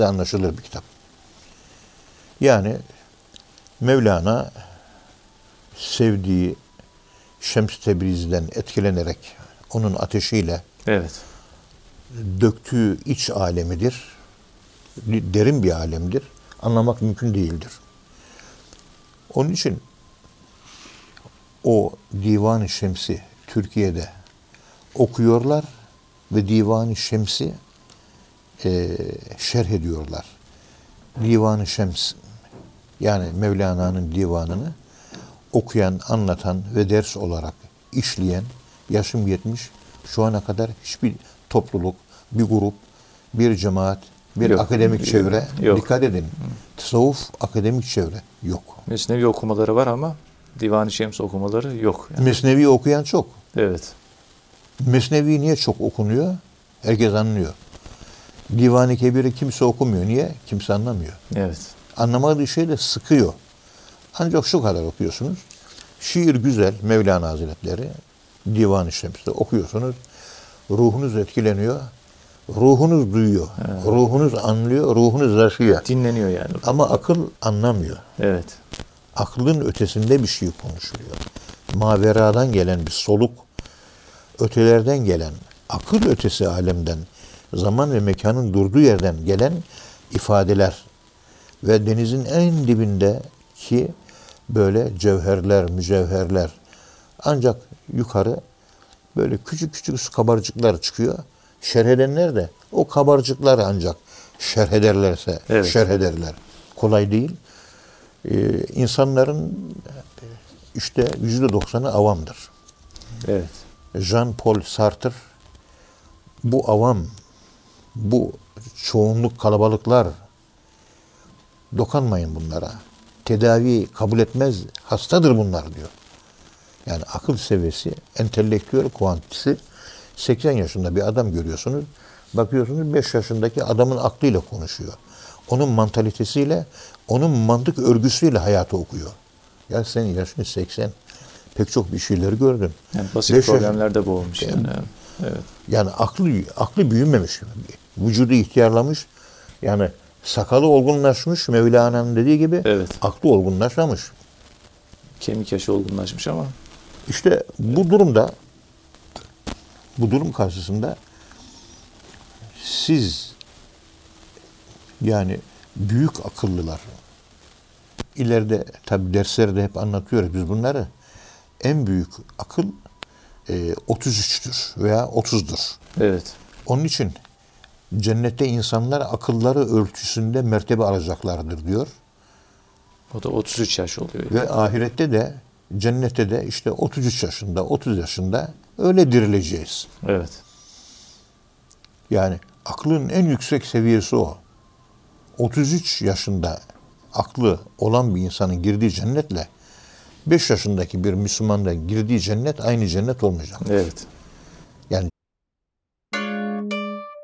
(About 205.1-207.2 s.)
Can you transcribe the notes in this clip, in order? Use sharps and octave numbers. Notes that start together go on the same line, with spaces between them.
G#3 D4 F4 C#5
D5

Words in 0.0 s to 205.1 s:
de anlaşılır bir kitap. Yani Mevlana sevdiği Şems Tebriz'den etkilenerek onun ateşiyle Evet. döktüğü iç alemidir. Derin bir alemdir. Anlamak mümkün değildir. Onun için o Divan-ı Şems'i Türkiye'de okuyorlar ve Divan-ı Şems'i e, şerh ediyorlar. Divan-ı Şems yani Mevlana'nın divanını okuyan, anlatan ve ders olarak işleyen yaşım yetmiş şu ana kadar hiçbir topluluk, bir grup, bir cemaat, bir Yok. akademik çevre Yok. dikkat edin. Tasavvuf akademik çevre yok. Mesnevi okumaları var ama Divan-ı Şems okumaları yok. Yani. Mesnevi okuyan çok. Evet. Mesnevi niye çok okunuyor? Herkes anlıyor. Divan-ı Kebir'i kimse okumuyor. Niye? Kimse anlamıyor. Evet. Anlamadığı şey de sıkıyor. Ancak şu kadar okuyorsunuz. Şiir güzel, Mevlana Hazretleri, Divan-ı Şems'te okuyorsunuz. Ruhunuz etkileniyor. Ruhunuz duyuyor. Ruhunuz anlıyor, ruhunuz yaşıyor. Dinleniyor yani. Ama akıl anlamıyor. Evet. Aklın ötesinde bir şey konuşuluyor. Maveradan gelen bir soluk, ötelerden gelen, akıl ötesi alemden, zaman ve mekanın durduğu yerden gelen ifadeler ve denizin en dibinde ki böyle cevherler, mücevherler ancak yukarı böyle küçük küçük su kabarcıklar çıkıyor. Şerh edenler de o kabarcıkları ancak şerh ederlerse Evet. şerh ederler. Kolay değil. Ee, insanların işte yüzde doksanı avamdır. Evet. Jean-Paul Sartre bu avam, bu çoğunluk kalabalıklar dokanmayın bunlara. Tedavi kabul etmez, hastadır bunlar diyor. Yani akıl seviyesi, entelektüel kuantisi 80 yaşında bir adam görüyorsunuz. Bakıyorsunuz 5 yaşındaki adamın aklıyla konuşuyor. Onun mantalitesiyle, onun mantık örgüsüyle hayatı okuyor. Ya senin yaşın 80. Pek çok bir şeyleri gördün. Yani basit Beş problemlerde boğulmuş yani. Evet. Yani aklı aklı büyümemiş. Vücudu ihtiyarlamış. Yani sakalı olgunlaşmış Mevlana'nın dediği gibi. Evet. Aklı olgunlaşmamış. Kemik yaşı olgunlaşmış ama İşte bu durumda bu durum karşısında siz yani büyük akıllılar ileride tabi derslerde hep anlatıyoruz biz bunları. En büyük akıl e, 33'tür veya 30'dur. evet. Onun için cennette insanlar akılları ölçüsünde mertebe alacaklardır diyor. O da 33 yaş oluyor. Ve ahirette de cennette de işte 33 yaşında, 30 yaşında öyle dirileceğiz. Evet. Yani aklın en yüksek seviyesi o. 33 yaşında aklı olan bir insanın girdiği cennetle 5 yaşındaki bir Müslümanla girdiği cennet aynı cennet olmayacak. Evet. Yani